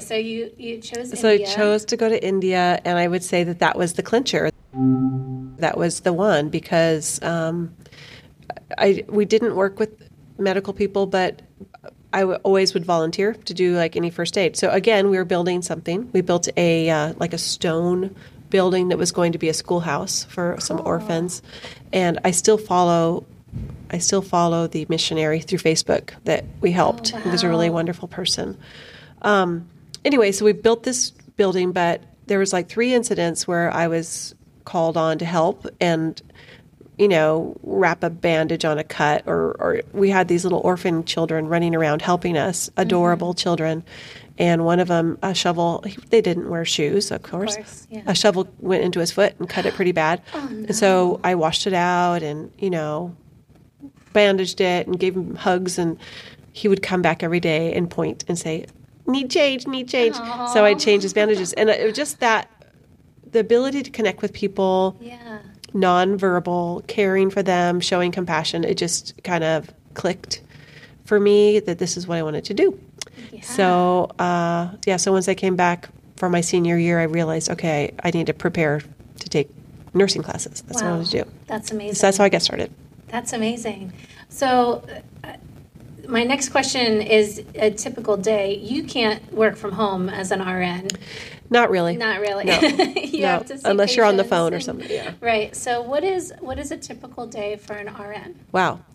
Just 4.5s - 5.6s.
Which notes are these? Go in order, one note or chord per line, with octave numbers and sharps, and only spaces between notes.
C3 C4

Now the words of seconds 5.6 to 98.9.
That was the one because um, I we didn't work with medical people, but I w- always would volunteer to do like any first aid. So again, we were building something. We built a uh, like a stone building that was going to be a schoolhouse for some orphans, and I still follow. I still follow the missionary through Facebook that we helped. He was a really wonderful person. Um, anyway, so we built this building, but there was like three incidents where I was called on to help and you know wrap a bandage on a cut or, or we had these little orphan children running around helping us adorable children and one of them a shovel he- they didn't wear shoes of course, course, yeah. a shovel went into his foot and cut it pretty bad and so i washed it out and you know bandaged it and gave him hugs and he would come back every day and point and say need change need change. So i'd change his bandages. And it was just that the ability to connect with people Yeah. nonverbal caring for them showing compassion it just kind of clicked for me that this is what i wanted to do. So uh, yeah so once i came back for my senior year i realized okay i need to prepare to take nursing classes. That's what i Wow. wanted to do. That's amazing. so that's how i got started That's amazing. So, uh, my next question is a typical day. You can't work from home as an RN. not really Not really. No. you No, have to see unless you're on the phone or something, yeah. Right. So, what is what is a typical day for an RN? Wow.